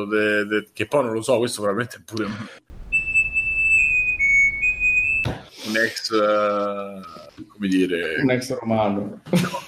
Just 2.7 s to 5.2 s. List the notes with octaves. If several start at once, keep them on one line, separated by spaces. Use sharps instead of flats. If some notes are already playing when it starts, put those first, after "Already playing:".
E7
E7
E7
D#7
C#7
D#7
D#7
E7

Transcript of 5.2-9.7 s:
un, ex, uh, come dire, un ex romano.